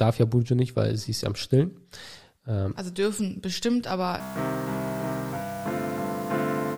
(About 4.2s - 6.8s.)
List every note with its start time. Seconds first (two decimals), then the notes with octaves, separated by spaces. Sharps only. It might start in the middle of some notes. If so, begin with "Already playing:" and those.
Already playing: C2
4.36 C3 D#3
4.67 C2
5.00 C3 D#3
5.33 G2
5.65 D3 A3 C4 F4
5.98 G2
6.30 D3 A3 C4 F4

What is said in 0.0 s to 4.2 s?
darf ja Buljo nicht, weil sie ist ja am Stillen. Ähm, Also dürfen bestimmt, aber